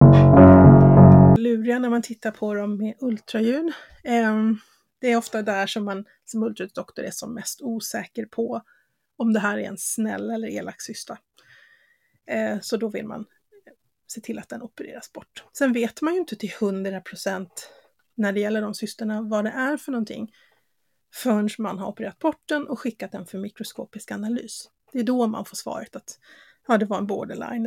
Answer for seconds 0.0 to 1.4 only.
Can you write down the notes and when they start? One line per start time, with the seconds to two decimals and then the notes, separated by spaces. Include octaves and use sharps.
0.01 F#1
0.33 F#2 C#3
0.65 F#1
0.97 F#2 C#3